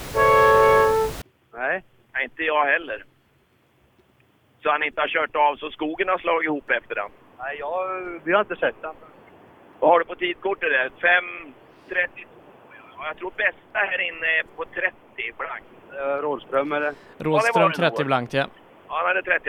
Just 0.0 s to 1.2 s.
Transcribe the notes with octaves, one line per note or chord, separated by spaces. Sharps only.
C3 A4 C#5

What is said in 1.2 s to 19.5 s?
Nej. Nej, inte jag heller. Så han inte har kört av så skogen har slagit ihop efter den. Nej, jag, vi har inte sett den. Vad har du på tidkortet där? 5.32? Ja, jag tror bästa här inne är på 30 blankt. Uh, Rådström eller? Rådström det 30 blankt, ja. Ja, han hade 30.